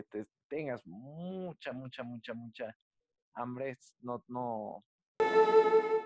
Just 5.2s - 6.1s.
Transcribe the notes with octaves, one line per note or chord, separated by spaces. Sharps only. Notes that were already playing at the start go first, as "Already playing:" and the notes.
Already playing: A4